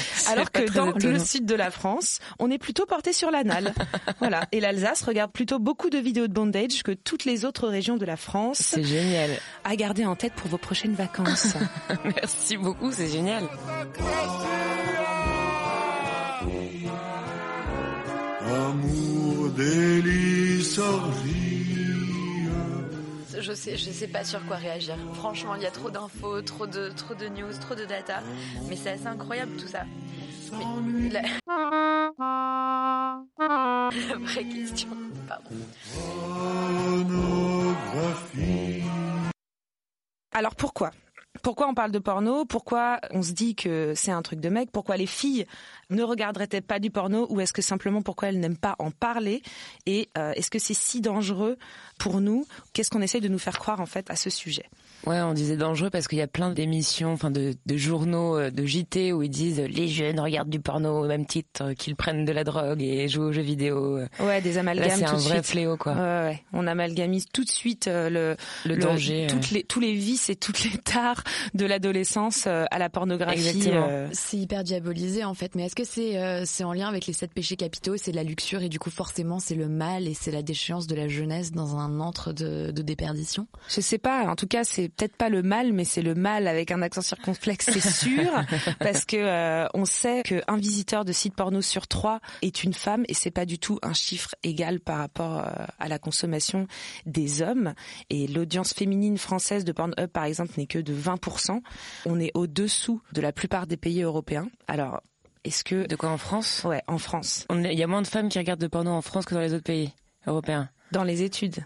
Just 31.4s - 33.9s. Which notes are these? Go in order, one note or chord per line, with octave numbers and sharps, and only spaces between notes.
F4
D#4
D4
D#4
C4
D#4
D4
C4
B3